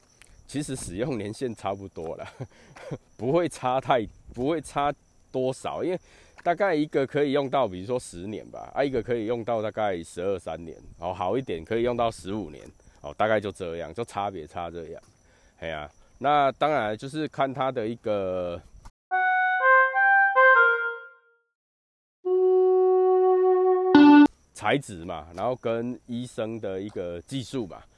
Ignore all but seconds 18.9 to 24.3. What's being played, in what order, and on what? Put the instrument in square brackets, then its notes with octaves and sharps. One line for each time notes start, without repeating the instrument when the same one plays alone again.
[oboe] F#5
C5
G5
C5
A#4
[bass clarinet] F#4
[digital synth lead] D4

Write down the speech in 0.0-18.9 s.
其实使用年限差不多了，不会差太，不会差多少，因为大概一个可以用到，比如说十年吧，啊，一个可以用到大概十二三年，哦，好一点可以用到十五年，哦，大概就这样，就差别差这样，哎呀，那当然就是看它的一个